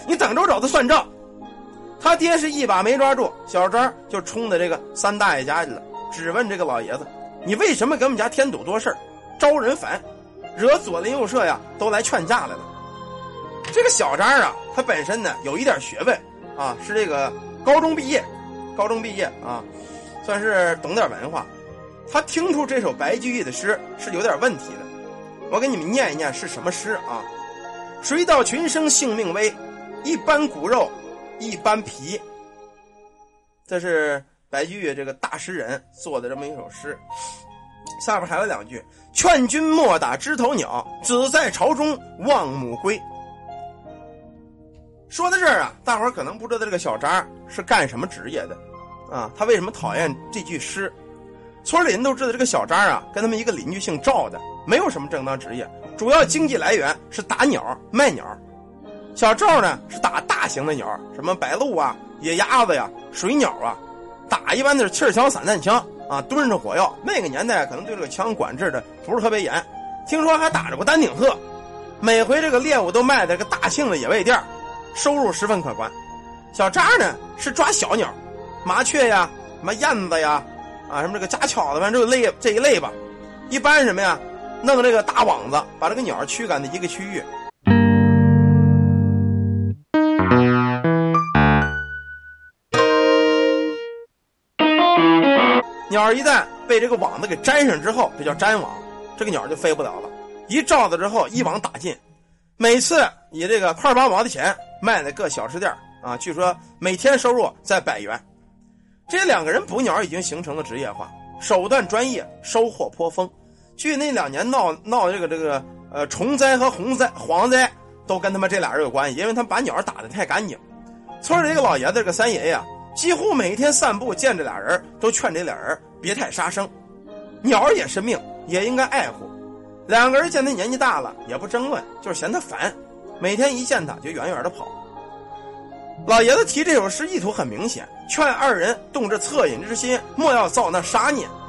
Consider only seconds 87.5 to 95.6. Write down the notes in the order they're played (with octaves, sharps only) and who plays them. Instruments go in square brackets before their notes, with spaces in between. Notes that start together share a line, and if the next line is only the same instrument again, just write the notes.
[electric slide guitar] G2 A#3 [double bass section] D3
[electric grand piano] D#4
F#2
B2
E3
D6
D2
F#6
[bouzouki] D#4 C5 [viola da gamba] A#4
[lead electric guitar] D#4
F4
E3
C#4
A#2 B3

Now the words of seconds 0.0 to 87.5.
你等着我找他算账。他爹是一把没抓住，小张就冲到这个三大爷家去了，质问这个老爷子：“你为什么给我们家添堵多事招人烦，惹左邻右舍呀都来劝架来了？”这个小张啊，他本身呢有一点学问啊，是这个高中毕业。高中毕业啊，算是懂点文化。他听出这首白居易的诗是有点问题的，我给你们念一念是什么诗啊？谁道群生性命微，一般骨肉一般皮。这是白居易这个大诗人做的这么一首诗。下边还有两句：劝君莫打枝头鸟，子在巢中望母归。说到这儿啊，大伙儿可能不知道这个小张是干什么职业的。啊，他为什么讨厌这句诗？村里人都知道，这个小张啊，跟他们一个邻居姓赵的，没有什么正当职业，主要经济来源是打鸟卖鸟。小赵呢是打大型的鸟，什么白鹭啊、野鸭子呀、水鸟啊，打一般的是气枪、散弹枪啊，蹲着火药。那个年代可能对这个枪管制的不是特别严，听说还打着过丹顶鹤。每回这个猎物都卖在这个大庆的野味店，收入十分可观。小张呢是抓小鸟。麻雀呀，什么燕子呀，啊，什么这个家巧子，反正这类这一类吧。一般什么呀，弄这个大网子，把这个鸟驱赶到一个区域。